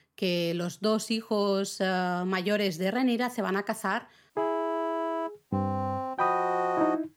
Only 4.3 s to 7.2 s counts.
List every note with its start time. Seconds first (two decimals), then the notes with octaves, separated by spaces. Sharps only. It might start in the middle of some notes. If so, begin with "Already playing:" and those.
4.37 E4 G#4
5.52 G2 C4
6.19 F3 F#4 D#5 G5 B5 D#6
6.77 D#4 E4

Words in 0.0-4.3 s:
que los dos hijos eh, mayores de Renira se van a casar